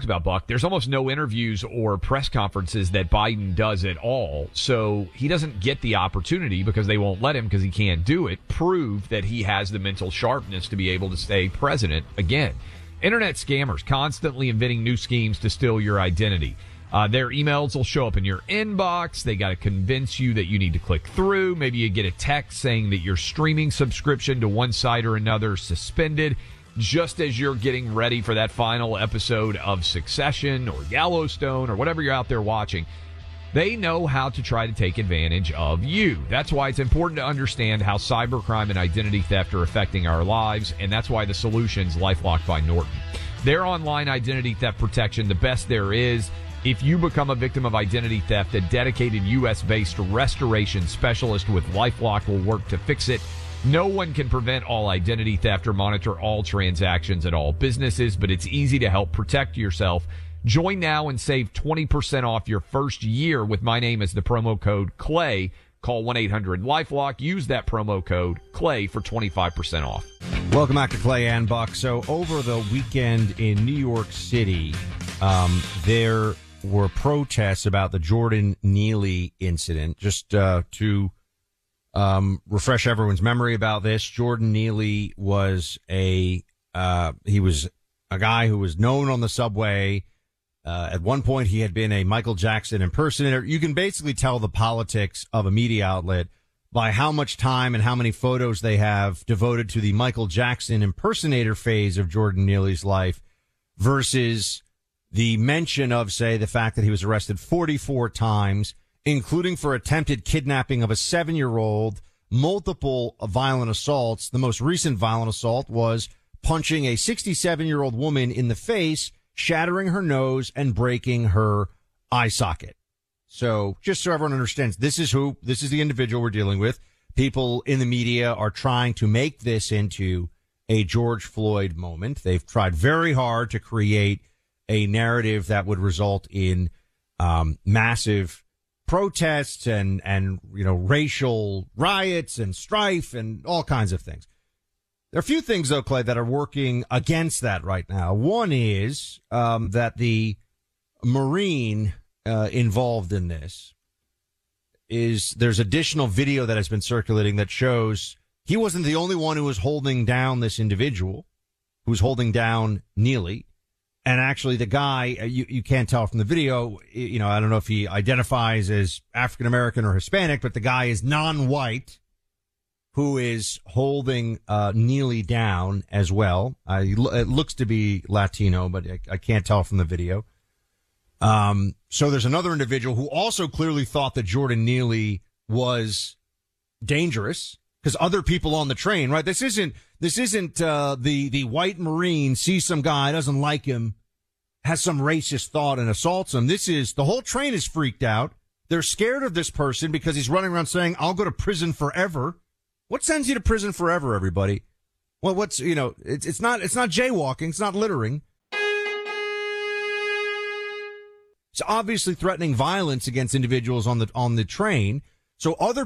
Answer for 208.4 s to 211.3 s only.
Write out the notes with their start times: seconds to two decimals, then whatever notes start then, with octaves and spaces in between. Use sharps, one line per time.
208.52 G#4
209.06 G#4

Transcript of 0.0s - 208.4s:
about Buck. There's almost no interviews or press conferences that Biden does at all. So he doesn't get the opportunity because they won't let him because he can't do it. Prove that he has the mental sharpness to be able to stay president again. Internet scammers constantly inventing new schemes to steal your identity. Uh, their emails will show up in your inbox. They got to convince you that you need to click through. Maybe you get a text saying that your streaming subscription to one site or another suspended just as you're getting ready for that final episode of Succession or Yellowstone or whatever you're out there watching. They know how to try to take advantage of you. That's why it's important to understand how cybercrime and identity theft are affecting our lives, and that's why the solution's LifeLock by Norton. Their online identity theft protection, the best there is. If you become a victim of identity theft, a dedicated U.S. based restoration specialist with LifeLock will work to fix it. No one can prevent all identity theft or monitor all transactions at all businesses, but it's easy to help protect yourself Join now and save 20% off your first year with my name as the promo code CLAY. Call 1-800-LifeLock. Use that promo code CLAY for 25% off. Welcome back to Clay and Buck. So over the weekend in New York City, um, there were protests about the Jordan Neely incident. Just uh, to um, refresh everyone's memory about this, Jordan Neely was a uh, he was a guy who was known on the subway uh, at one point, he had been a Michael Jackson impersonator. You can basically tell the politics of a media outlet by how much time and how many photos they have devoted to the Michael Jackson impersonator phase of Jordan Neely's life versus the mention of, say, the fact that he was arrested 44 times, including for attempted kidnapping of a seven year old, multiple violent assaults. The most recent violent assault was punching a 67 year old woman in the face shattering her nose and breaking her eye socket. So just so everyone understands, this is who, this is the individual we're dealing with. People in the media are trying to make this into a George Floyd moment. They've tried very hard to create a narrative that would result in um, massive protests and and you know racial riots and strife and all kinds of things. There are a few things though, Clay, that are working against that right now. One is um, that the Marine uh, involved in this is there's additional video that has been circulating that shows he wasn't the only one who was holding down this individual who was holding down Neely. And actually the guy, uh, you, you can't tell from the video, you know, I don't know if he identifies as African American or Hispanic, but the guy is non-white who is holding, uh, Neely down as well. It looks to be Latino, but I, I can't tell from the video. Um, so there's another individual who also clearly thought that Jordan Neely was dangerous because other people on the train, right? This isn't, this isn't, uh, the, the white Marine sees some guy, doesn't like him, has some racist thought and assaults him. This is, the whole train is freaked out. They're scared of this person because he's running around saying, I'll go to prison forever. What sends you to prison forever, everybody? Well, what's, you know, it's, it's not, it's not jaywalking. It's not littering.